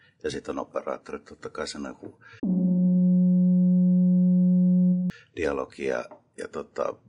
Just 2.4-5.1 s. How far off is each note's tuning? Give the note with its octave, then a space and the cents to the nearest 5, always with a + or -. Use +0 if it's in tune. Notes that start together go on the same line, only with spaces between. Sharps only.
F#3 -40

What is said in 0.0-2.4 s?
ja sitten on operaattorit, totta kai se on niin